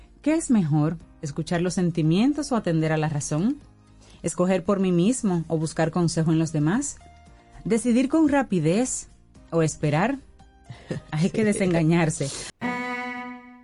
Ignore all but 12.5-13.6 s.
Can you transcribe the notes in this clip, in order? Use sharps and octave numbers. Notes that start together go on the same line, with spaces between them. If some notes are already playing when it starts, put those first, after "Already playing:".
B3